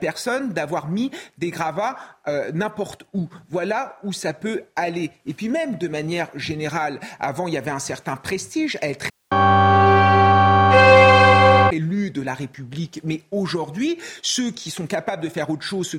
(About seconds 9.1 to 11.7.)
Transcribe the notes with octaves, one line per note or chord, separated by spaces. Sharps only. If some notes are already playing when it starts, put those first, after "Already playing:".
G2 C#4 G5
G4
C5